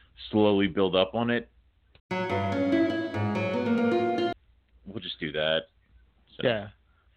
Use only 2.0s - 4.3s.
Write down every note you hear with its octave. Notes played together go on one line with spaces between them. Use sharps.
F#3
G2
C#4
E4
E4
G#2
F#3
B3
A#3
A#3
F4
F4